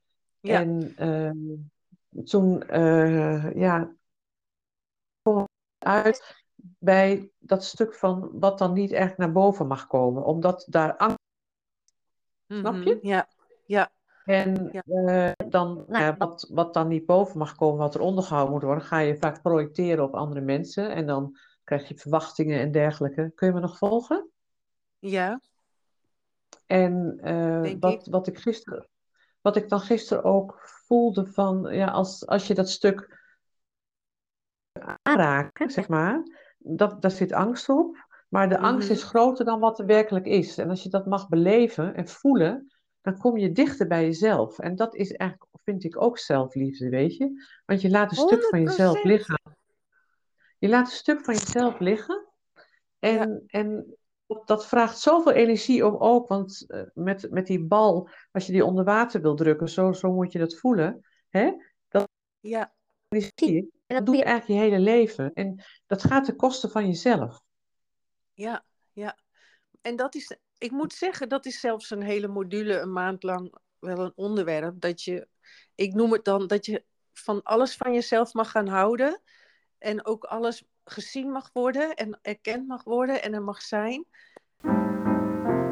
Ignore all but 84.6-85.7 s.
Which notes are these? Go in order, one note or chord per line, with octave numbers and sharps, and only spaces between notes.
A2 G3 C4 D#4
A2 G3 C4 D#4
C3 F3 A#3